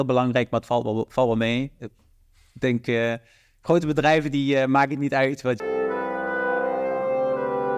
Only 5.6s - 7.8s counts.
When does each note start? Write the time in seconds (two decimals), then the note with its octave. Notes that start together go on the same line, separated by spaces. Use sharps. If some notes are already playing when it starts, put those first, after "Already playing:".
Already playing: C2 C3 F3 C4 A4
5.87 B4
6.24 B4
6.61 C5
6.97 D2 C3 G3 C4
7.34 B4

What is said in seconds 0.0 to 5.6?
belangrijk, maar het valt wel, mee. Ik denk, uh, grote bedrijven die uh, maken het niet uit wat